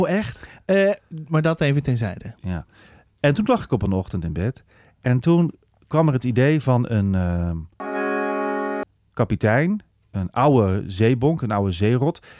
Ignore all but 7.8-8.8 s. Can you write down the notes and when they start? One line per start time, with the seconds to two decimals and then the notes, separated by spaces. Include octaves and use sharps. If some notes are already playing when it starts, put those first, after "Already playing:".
Already playing: G#3 C#4 F#4
7.94 G#5